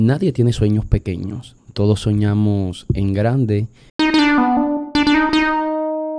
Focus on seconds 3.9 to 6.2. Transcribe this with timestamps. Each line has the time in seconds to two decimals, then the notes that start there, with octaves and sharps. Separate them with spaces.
3.99 D#4
4.14 D#4
4.19 D4
4.38 B3
4.57 D4
4.95 D4
5.07 D4
5.14 D#4
5.33 D#4